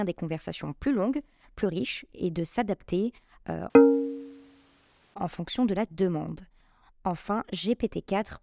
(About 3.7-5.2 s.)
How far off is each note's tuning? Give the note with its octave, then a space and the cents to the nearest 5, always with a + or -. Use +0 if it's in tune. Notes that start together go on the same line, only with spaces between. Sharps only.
C#4 +0 A#4 +0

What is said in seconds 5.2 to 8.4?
en fonction de la demande. Enfin, GPT-4